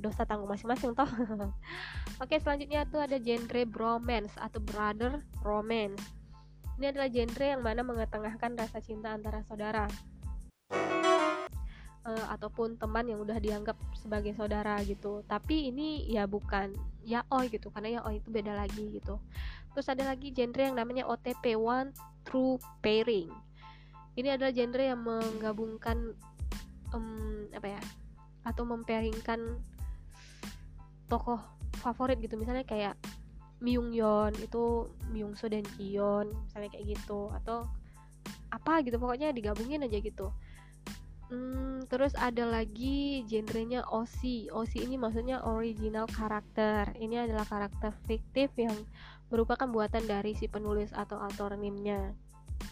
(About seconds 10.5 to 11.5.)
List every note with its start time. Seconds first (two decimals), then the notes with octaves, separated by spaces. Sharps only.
10.72 G2 D3 F#3 B3 D4 E4 F#4
10.87 E4 F#4
11.03 E4 F#4
11.18 D#4 F4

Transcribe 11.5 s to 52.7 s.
uh, ataupun teman yang udah dianggap sebagai saudara gitu. Tapi ini ya bukan yaoi gitu karena yaoi itu beda lagi gitu. Terus ada lagi genre yang namanya OTP One True Pairing. Ini adalah genre yang menggabungkan um, apa ya? atau mempairingkan tokoh favorit gitu misalnya kayak Myung Yeon itu Myung So dan Jiyeon misalnya kayak gitu atau apa gitu pokoknya digabungin aja gitu Hmm, terus ada lagi genrenya OC. OC ini maksudnya original karakter. Ini adalah karakter fiktif yang merupakan buatan dari si penulis atau author name-nya.